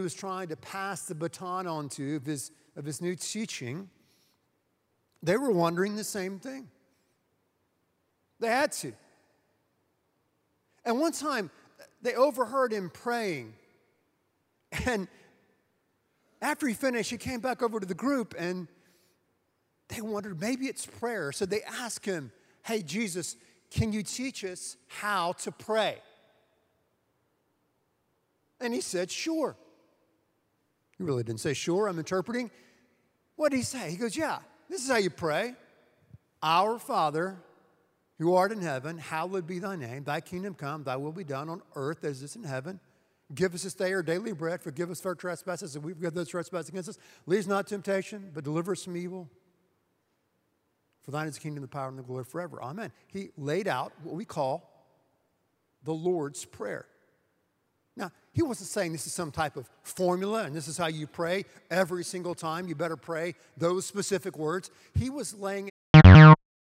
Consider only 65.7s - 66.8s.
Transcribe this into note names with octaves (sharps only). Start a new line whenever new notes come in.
D#3
F#2
D#3